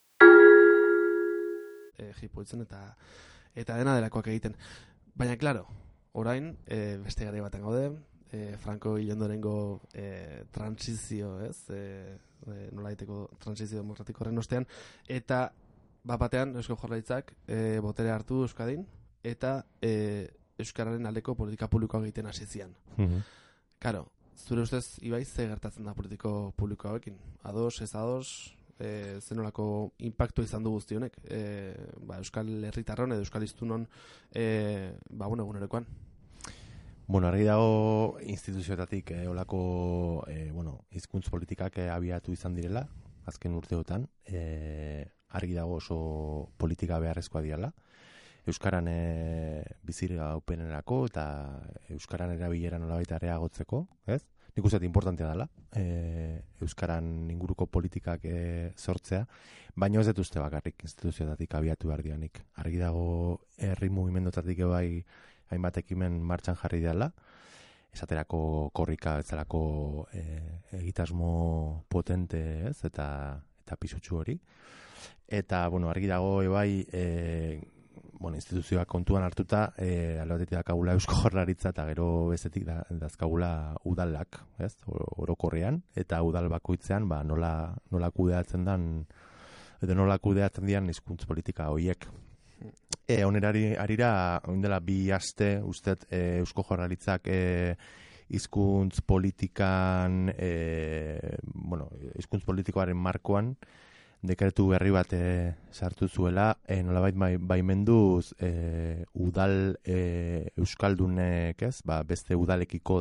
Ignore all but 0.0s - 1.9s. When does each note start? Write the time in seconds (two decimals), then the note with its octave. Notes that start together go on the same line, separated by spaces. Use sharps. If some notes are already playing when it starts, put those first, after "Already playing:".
0.20 F4 G#4 G5 F6 G#6 B6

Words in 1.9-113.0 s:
e, jipoitzen, eta eta dena delakoak egiten. Baina, claro, orain, e, beste gare baten gaude, e, Franco hilondorengo e, transizio, ez? E, e, nola daiteko transizio demokratiko horren ostean, eta bat batean Eusko Jaurlaritzak e, botere hartu Euskadin, eta e, Euskararen aldeko politika publikoa egiten hasi zian. Karo, zure ustez, Ibai, ze gertatzen da politiko publiko hauekin? Ados, ez ados, e, zenolako impactu izan du guzti honek? E, ba, Euskal Herritarron edo Euskal Iztunon, e, ba, bueno, egunerokoan. Bueno, argi dago instituzioetatik eh, olako eh, bueno, hizkuntz politikak eh, abiatu izan direla, azken urteotan, eh, argi dago oso politika beharrezkoa diala. Euskaran e, bizir gaupenerako eta Euskaran erabilera nolabait areagotzeko, ez? Nik uste importantea dela, e, Euskaran inguruko politikak e, sortzea, baina ez dut uste bakarrik instituzioetatik abiatu behar dianik. Argi dago herri mugimendotatik bai hainbat ekimen martxan jarri dela, esaterako korrika bezalako e, egitasmo potente, ez? Eta eta pisutsu hori. Eta, bueno, argi dago, ebai, e, bueno, instituzioak kontuan hartuta, e, albatetik dakagula eusko jorlaritza eta gero bezetik da, dazkagula udalak, ez, Oro- orokorrean, eta udal bakoitzean, ba, nola, nola kudeatzen dan, edo nola kudeatzen dian hizkuntz politika hoiek. E, onerari arira, orain dela bi aste, ustet, e, eusko jorlaritzak e, hizkuntz politikan, e, bueno, hizkuntz politikoaren markoan, dekretu berri bat e, sartu zuela, e, nolabait bai, baimenduz e, udal e, euskaldunek, ez? Ba, beste udalekiko